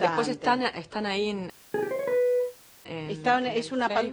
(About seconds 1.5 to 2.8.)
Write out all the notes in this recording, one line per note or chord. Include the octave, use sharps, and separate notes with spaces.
G#4
G4
C5
C#5
B4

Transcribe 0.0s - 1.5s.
Después están, están ahí en...